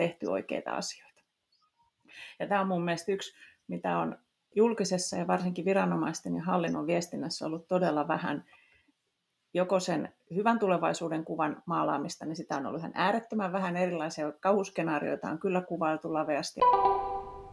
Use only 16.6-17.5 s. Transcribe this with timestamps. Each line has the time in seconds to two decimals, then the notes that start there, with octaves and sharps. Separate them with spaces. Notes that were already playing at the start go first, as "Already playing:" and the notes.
16.61 B4
16.73 G4
16.85 G4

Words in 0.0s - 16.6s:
tehty oikeita asioita. Ja tämä on mun mielestä yksi, mitä on julkisessa ja varsinkin viranomaisten ja hallinnon viestinnässä ollut todella vähän joko sen hyvän tulevaisuuden kuvan maalaamista, niin sitä on ollut ihan äärettömän vähän erilaisia kauhuskenaarioita on kyllä kuvailtu laveasti